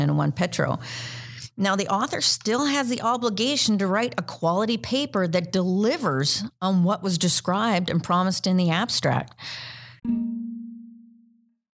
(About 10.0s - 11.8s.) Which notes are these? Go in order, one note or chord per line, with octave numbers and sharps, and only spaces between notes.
G#3 A#3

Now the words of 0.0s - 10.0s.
in OnePetro. Now, the author still has the obligation to write a quality paper that delivers on what was described and promised in the abstract.